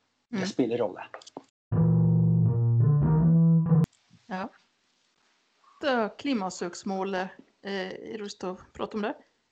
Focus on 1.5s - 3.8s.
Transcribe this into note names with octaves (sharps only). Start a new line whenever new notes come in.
A#2 E3
A#2
D3
C2 D#3 G3 A#3
E3
D3 E3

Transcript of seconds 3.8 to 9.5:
Ja. Da klimasøksmålet, eh, å prate om det?